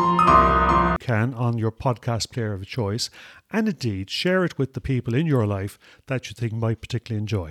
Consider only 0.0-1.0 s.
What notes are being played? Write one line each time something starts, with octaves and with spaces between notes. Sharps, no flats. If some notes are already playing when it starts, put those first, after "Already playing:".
Already playing: F3 A#5 C6
D#6
C2 C6 D6
F3 C6 D6